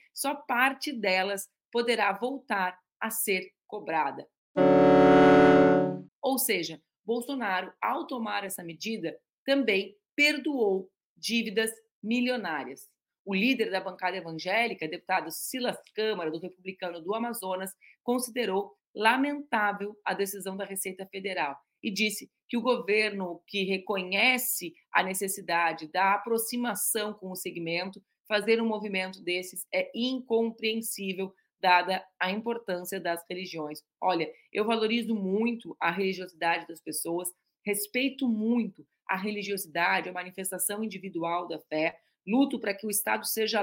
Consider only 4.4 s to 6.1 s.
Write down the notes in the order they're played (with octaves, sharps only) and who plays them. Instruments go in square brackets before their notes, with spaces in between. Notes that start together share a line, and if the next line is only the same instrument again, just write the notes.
[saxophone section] D3 F#3 C#4 D4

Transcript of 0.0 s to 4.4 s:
Só parte delas poderá voltar a ser cobrada.